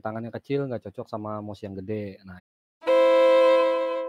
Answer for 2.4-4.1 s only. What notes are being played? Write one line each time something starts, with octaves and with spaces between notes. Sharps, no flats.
E4 C5